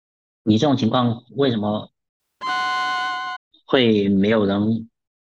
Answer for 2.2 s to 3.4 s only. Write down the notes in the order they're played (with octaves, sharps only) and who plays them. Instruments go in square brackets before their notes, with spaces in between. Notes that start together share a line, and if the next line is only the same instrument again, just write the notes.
[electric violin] F#5 C6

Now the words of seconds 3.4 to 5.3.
会没有人